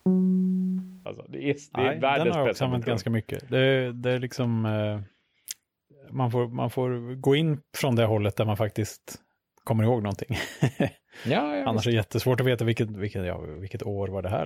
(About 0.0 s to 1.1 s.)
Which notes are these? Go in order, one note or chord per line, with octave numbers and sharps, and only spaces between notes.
F#3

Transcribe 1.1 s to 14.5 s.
Alltså, det är, det är Nej, världens Den har jag också använt ganska mycket. Det, det är liksom, eh, man, får, man får gå in från det hållet där man faktiskt kommer ihåg någonting. ja, Annars är det jättesvårt att veta vilket, vilket, ja, vilket år var det här,